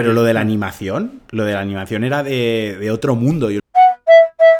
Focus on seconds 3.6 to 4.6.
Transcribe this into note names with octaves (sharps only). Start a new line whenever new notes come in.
F#5
E5
E5